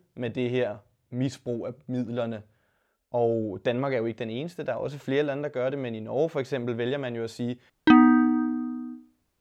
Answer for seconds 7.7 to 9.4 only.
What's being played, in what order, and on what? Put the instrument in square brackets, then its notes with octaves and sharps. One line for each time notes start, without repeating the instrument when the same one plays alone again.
[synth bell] B3 D#4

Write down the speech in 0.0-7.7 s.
med det her misbrug af midlerne. Og Danmark er jo ikke den eneste, der er også flere lande, der gør det, men i Norge for eksempel vælger man jo at sige,